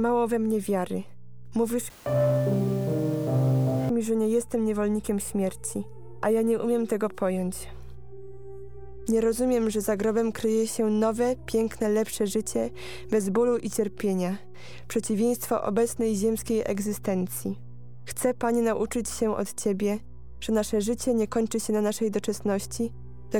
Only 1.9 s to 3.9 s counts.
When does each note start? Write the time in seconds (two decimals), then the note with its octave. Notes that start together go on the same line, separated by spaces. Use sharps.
2.06 C3 D5
2.46 G3
2.87 D#3
3.27 C3
3.67 C3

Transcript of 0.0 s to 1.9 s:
mało we mnie wiary. Mówisz